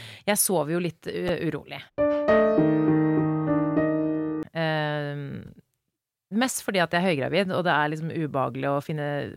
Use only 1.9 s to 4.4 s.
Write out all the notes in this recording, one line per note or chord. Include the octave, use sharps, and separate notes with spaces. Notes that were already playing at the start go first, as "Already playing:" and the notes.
D4 D5
A3 D#5
D#3
D#3
D#3
D4
D#3 D#5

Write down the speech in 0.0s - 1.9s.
Jeg sov jo litt u- urolig.